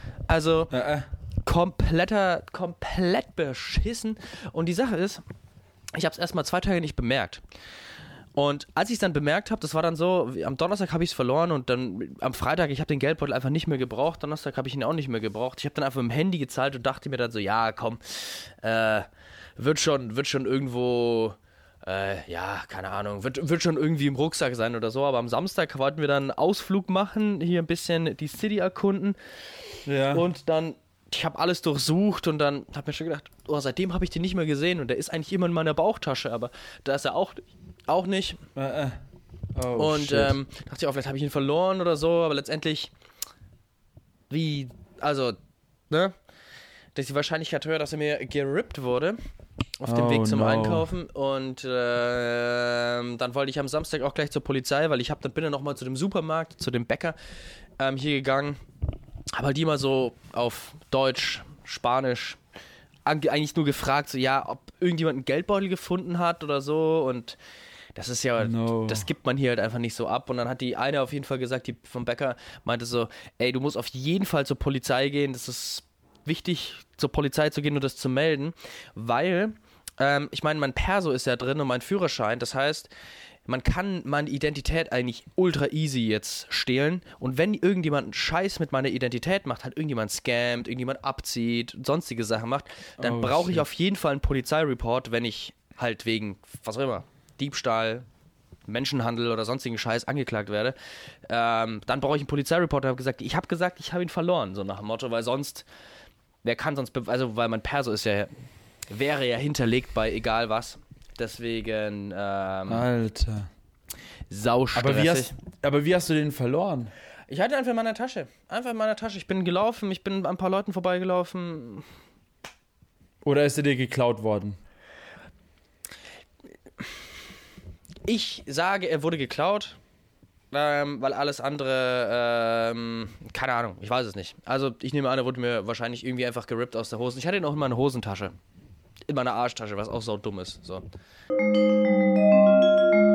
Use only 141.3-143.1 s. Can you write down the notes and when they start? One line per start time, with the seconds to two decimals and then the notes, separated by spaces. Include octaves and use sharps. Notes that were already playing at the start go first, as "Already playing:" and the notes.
Already playing: D#4 C5
141.39 G#3
141.55 D#4 C5
141.69 D#4
141.85 G3
142.01 G3
142.16 G3 D#5
142.32 C4
142.46 F4
142.62 F4
142.78 F4
142.93 G#3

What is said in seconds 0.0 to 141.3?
Also äh, äh. kompletter, komplett beschissen. Und die Sache ist, ich habe es erstmal zwei Tage nicht bemerkt. Und als ich es dann bemerkt habe, das war dann so, am Donnerstag habe ich es verloren und dann am Freitag, ich habe den Geldbeutel einfach nicht mehr gebraucht, Donnerstag habe ich ihn auch nicht mehr gebraucht. Ich habe dann einfach dem Handy gezahlt und dachte mir dann so, ja, komm, äh, wird schon, wird schon irgendwo, äh, ja, keine Ahnung, wird, wird schon irgendwie im Rucksack sein oder so. Aber am Samstag wollten wir dann einen Ausflug machen, hier ein bisschen die City erkunden. Ja. Und dann ich habe alles durchsucht und dann habe mir schon gedacht, oh, seitdem habe ich den nicht mehr gesehen und der ist eigentlich immer in meiner Bauchtasche, aber da ist er auch, auch nicht. Äh, äh. Oh, und shit. ähm, dachte ich auch, vielleicht habe ich ihn verloren oder so, aber letztendlich, wie, also, ne? Das ist die Wahrscheinlichkeit höher, dass er mir gerippt wurde auf dem Oh, Weg zum no. Einkaufen und ähm, dann wollte ich am Samstag auch gleich zur Polizei, weil ich hab, dann bin dann nochmal zu dem Supermarkt, zu dem Bäcker ähm, hier gegangen, habe halt die mal so auf Deutsch, Spanisch eigentlich nur gefragt, so ja, ob irgendjemand einen Geldbeutel gefunden hat oder so und das ist ja, No. das gibt man hier halt einfach nicht so ab. Und dann hat die eine auf jeden Fall gesagt, die vom Bäcker meinte so, ey, du musst auf jeden Fall zur Polizei gehen, das ist wichtig, zur Polizei zu gehen und das zu melden, weil, ähm, ich meine, mein Perso ist ja drin und mein Führerschein, das heißt, man kann meine Identität eigentlich ultra easy jetzt stehlen. Und wenn irgendjemand einen Scheiß mit meiner Identität macht, halt irgendjemand scammt, irgendjemand abzieht, sonstige Sachen macht, dann Oh, brauche ich auf jeden Fall einen Polizeireport, wenn ich halt wegen, was auch immer, Diebstahl, Menschenhandel oder sonstigen Scheiß angeklagt werde, ähm, dann brauche ich einen Polizeireport. Und habe gesagt, ich habe gesagt, ich habe ihn verloren, so nach dem Motto, weil sonst, wer kann sonst, also weil mein Perso ist ja, wäre ja hinterlegt bei egal was. Deswegen ähm, Alter. saustressig. Aber wie, hast, aber wie hast du den verloren? ich hatte einfach in meiner Tasche, einfach in meiner Tasche. Ich bin gelaufen, ich bin an ein paar Leuten vorbeigelaufen. Oder ist er dir geklaut worden? Ich sage, er wurde geklaut, ähm, weil alles andere, ähm, keine Ahnung, ich weiß es nicht. Also ich nehme an, er wurde mir wahrscheinlich irgendwie einfach gerippt aus der Hose. Ich hatte ihn auch in meiner Hosentasche. In meiner Arschtasche, was auch so dumm ist. So.